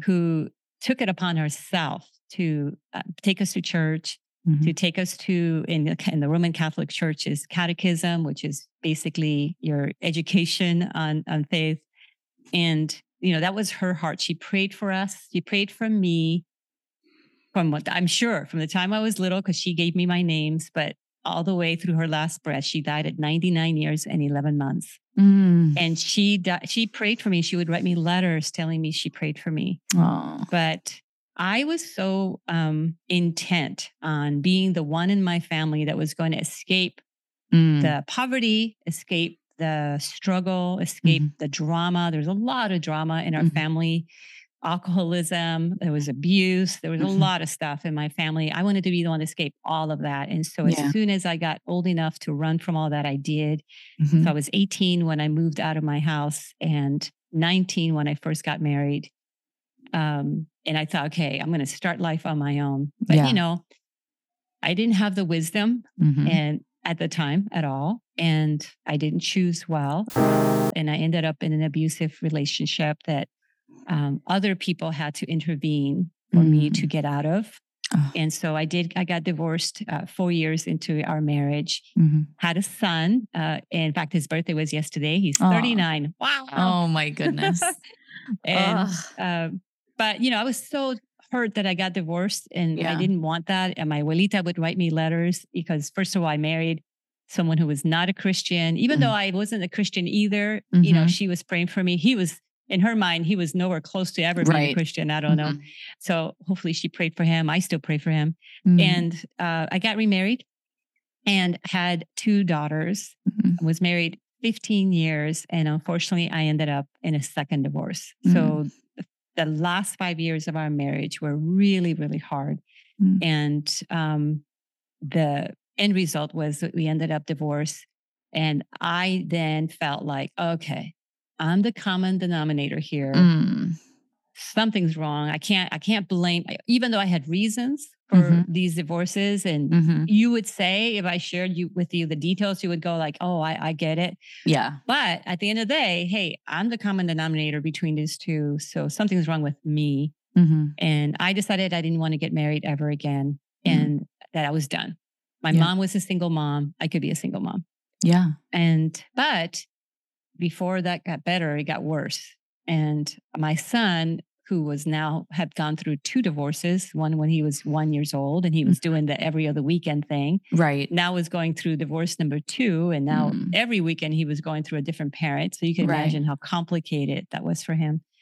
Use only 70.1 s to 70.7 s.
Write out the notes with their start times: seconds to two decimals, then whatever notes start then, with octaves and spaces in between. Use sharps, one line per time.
70.16 C3 D#3 G#3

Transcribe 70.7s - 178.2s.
And I ended up in an abusive relationship that um, other people had to intervene for mm. me to mm. get out of. Oh. And so I did, I got divorced uh, four years into our marriage, mm-hmm. had a son. Uh, in fact, his birthday was yesterday. He's 39. Oh. Wow. Oh my goodness. and, uh, but, you know, I was so hurt that I got divorced and yeah. I didn't want that. And my abuelita would write me letters because, first of all, I married someone who was not a Christian, even mm-hmm. though I wasn't a Christian either, mm-hmm. you know, mm-hmm. she was praying for me. He was in her mind, he was nowhere close to ever being a Christian. I don't mm-hmm. know. So hopefully she prayed for him. I still pray for him. Mm-hmm. And uh, I got remarried and had two daughters, mm-hmm. was married 15 years. And unfortunately, I ended up in a second divorce. So the last five years of our marriage were really, really hard. And um, the end result was that we ended up divorced. And I then felt like, okay, I'm the common denominator here. Mm. Something's wrong. I can't, I can't blame, even though I had reasons for Mhm. these divorces. And Mhm. you would say, if I shared you with you the details, you would go like, oh, I, I get it. Yeah. But at the end of the day, hey, I'm the common denominator between these two. So something's wrong with me. Mm-hmm. And I decided I didn't want to get married ever again Mhm. and that I was done. My Yeah. mom was a single mom. I could be a single mom. Yeah. And, but before that got better, it got worse. And my son, who was now had gone through two divorces, one when he was one years old and he was doing the every other weekend thing. Right. Now was going through divorce number two. And now Mm. every weekend he was going through a different parent. So you can Right. imagine how complicated that was for him.